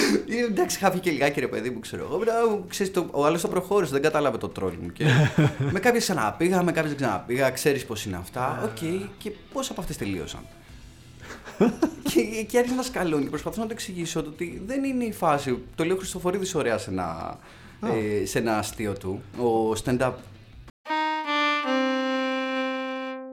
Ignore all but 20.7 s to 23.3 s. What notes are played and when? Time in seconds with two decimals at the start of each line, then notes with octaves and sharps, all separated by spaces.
20.87 D#4
21.26 D4
21.66 C4